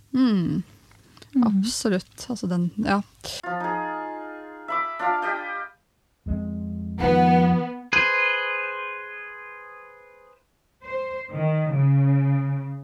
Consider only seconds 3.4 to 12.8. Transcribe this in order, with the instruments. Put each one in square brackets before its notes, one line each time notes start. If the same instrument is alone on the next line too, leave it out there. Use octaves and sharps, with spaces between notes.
[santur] F3 F4
D#4 G#4
E5 B5 D6
D4 F4 F5
G4 D#5 G5
[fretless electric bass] F2 G#3 C4
[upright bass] D#3 F3 [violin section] B3 [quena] F#5
[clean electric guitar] G#4 [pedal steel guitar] B4 C5
[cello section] C5
D#3
C#3